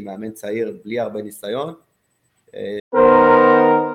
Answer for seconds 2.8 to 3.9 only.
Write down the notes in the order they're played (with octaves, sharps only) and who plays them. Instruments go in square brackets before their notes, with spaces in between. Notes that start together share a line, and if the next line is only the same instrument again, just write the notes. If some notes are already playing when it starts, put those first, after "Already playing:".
[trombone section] D#3 B3 A#4 [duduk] C5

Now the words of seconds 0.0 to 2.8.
מאמן צעיר בלי הרבה ניסיון,